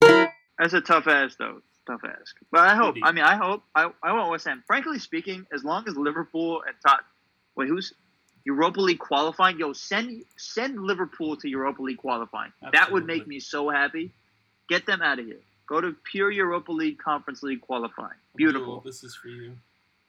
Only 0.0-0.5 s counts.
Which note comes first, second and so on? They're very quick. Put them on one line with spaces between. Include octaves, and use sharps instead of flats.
A#4 F#3 E4